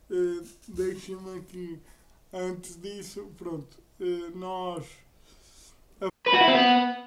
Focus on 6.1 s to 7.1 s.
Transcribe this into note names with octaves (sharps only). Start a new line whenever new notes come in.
B4
F#4
E4
C4
B3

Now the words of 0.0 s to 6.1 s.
Eh, Deixem-me aqui, antes disso, pronto, eh, nós, a